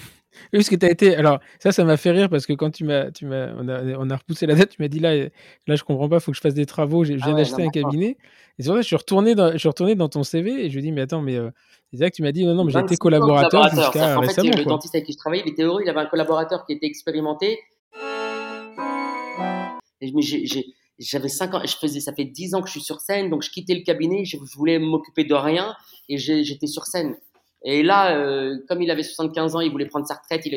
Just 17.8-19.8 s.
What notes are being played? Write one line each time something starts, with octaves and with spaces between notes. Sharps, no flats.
A3 C#4 A4 E6 F6
B3 C#4 D#4 B4 C5 D#5 C#7
F#3 B3 E4 D5 E5 G5